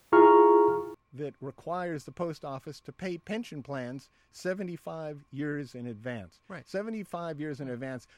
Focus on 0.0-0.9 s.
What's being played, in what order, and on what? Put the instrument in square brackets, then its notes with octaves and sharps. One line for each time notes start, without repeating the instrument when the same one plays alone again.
[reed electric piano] E4 F4 G#4 A#5 C#6 F6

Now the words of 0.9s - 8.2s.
that requires the post office to pay pension plans 75 years in advance. Right. 75 years in advance.